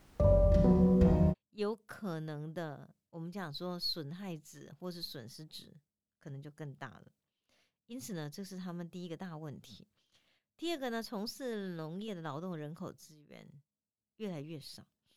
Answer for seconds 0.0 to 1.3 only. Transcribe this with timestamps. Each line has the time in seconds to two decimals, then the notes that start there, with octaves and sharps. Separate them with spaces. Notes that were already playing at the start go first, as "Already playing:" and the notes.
0.20 F#1 D#2 G3 D5
0.52 C#3 F3
0.64 F#3 B3
1.01 E2 D#3 F3